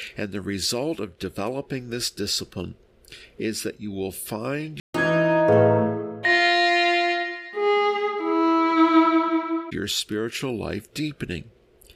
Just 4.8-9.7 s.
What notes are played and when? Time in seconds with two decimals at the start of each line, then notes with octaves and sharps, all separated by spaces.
4.94 E3 D#4 G#6
5.48 A2 A3 G#4 B4 F5
6.25 F4 A#6
7.56 G#4
8.23 E4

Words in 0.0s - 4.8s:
and the result of developing this discipline is that you will find